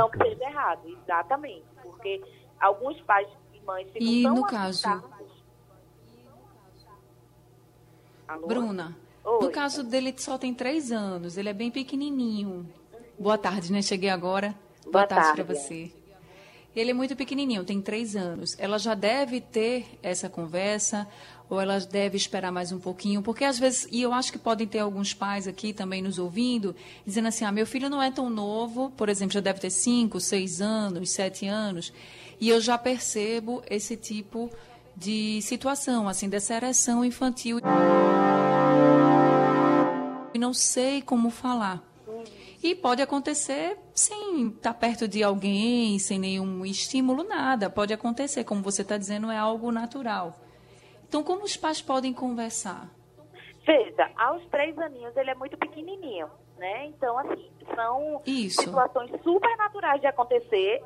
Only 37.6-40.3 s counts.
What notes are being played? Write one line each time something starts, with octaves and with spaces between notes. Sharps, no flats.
D3 F3 G3 C4